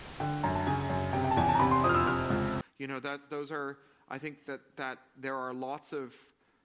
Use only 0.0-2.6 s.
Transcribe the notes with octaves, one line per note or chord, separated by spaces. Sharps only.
D3 G5
F#2 A#5
A5
C#3 G#5
F#2
C3 G5
G5
A5
E2 G#5
A5
A#5
C3 B5
C6
F2 D#6
F6
E6
C3 F6
C#2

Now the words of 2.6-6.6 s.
you know that those are. I think that that there are lots of.